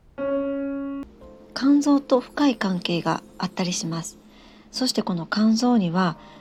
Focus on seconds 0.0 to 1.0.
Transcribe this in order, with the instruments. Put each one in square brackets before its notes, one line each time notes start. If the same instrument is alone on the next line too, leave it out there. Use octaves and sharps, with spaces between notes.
[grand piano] C#4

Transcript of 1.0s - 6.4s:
肝臓と深い関係があったりします。そしてこの肝臓には、